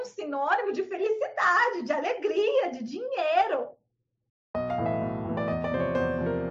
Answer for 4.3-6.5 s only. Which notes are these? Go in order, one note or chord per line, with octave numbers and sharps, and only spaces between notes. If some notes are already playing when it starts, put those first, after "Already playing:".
B1 D#5
F5
A2 E3 A3
E5
B1
A2 E3 A3
D5
E2 D#5
D5
C3 F3 C5
C#5
E2 C5
C3 F3
A#4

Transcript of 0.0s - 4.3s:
sinônimo de felicidade, de alegria, de dinheiro.